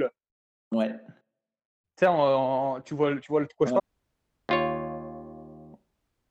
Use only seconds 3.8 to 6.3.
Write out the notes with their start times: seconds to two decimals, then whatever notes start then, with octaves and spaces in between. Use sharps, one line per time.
4.49 D#2 F4 C#5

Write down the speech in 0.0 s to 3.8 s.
là. Ouais. Tu sais, en- en- tu vois, tu vois de quoi je Ouais.